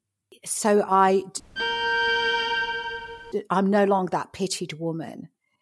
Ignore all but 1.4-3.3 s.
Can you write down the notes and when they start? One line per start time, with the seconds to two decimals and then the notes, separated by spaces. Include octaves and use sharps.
1.56 A#4 G6